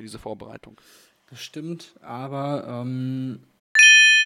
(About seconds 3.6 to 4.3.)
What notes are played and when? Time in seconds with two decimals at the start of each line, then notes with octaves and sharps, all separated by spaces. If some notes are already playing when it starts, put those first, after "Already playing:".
3.75 A6
3.79 D#7
3.83 G7